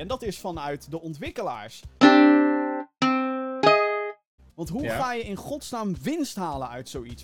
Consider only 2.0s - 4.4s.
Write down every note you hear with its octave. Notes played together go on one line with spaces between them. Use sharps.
C4 D4 G4
C4
G#4 D#5